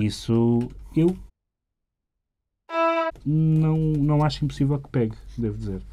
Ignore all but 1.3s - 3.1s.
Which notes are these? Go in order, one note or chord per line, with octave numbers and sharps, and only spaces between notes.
E4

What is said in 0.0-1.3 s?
E isso eu